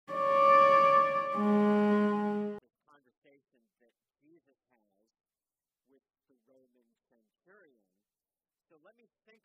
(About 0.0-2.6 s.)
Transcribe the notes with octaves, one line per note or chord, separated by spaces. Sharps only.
C#5 D5
G#3